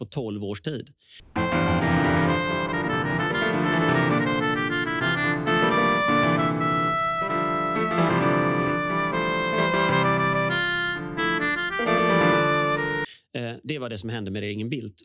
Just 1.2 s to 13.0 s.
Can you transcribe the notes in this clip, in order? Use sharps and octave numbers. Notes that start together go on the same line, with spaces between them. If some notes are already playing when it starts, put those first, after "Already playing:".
F2 A2 C5
E2 G2
F2
C3 E3 A#4
D3 F3
E3 G3
C3 E3
D3 F3 C5
E3 G3
C5
D3 F3 A#4
A#2 A#4
C3 A4
D3 A#4
E3
D3 F3 A4
G3 A#3
F4
F3 A3
D3 F3
F3 A4
E3
D3 A4
C3 E3
A#4
E3
A#2 D3 D5
A#4
C5
A4
G4
F4
E4
C3 E3 F4
D4
D3 F3
F3 A3 A4
G3 A#3
D5
G3 A#3
A#2 D3
C3 E3
E5
E5
G3
D3 F3 E5
F3 A3
F3
E3 G3
F3
C3 E3 C5
D3 F3 D5
G3
D3 F3
E3 G3
F3 A3 C5
A3
E3 G3
E3 G3
C3 E3 C5
D5
D5
D5
F4
D3 F3
F3 A3 E4
D4
F4
G4
A#3
F3 A3 D5
F3 A3
E3 G3
D3 F3
D3 F3
A#4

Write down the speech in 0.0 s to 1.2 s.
på 12 års tid.